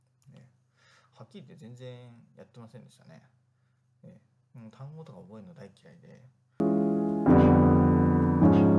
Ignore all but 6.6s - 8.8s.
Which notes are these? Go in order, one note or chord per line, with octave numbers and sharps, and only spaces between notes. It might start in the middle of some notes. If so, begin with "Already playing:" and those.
Already playing: E3 G#3 C#4 F4 G#4
F2 D3 G3 B3
G#2 F3 G#3 C#4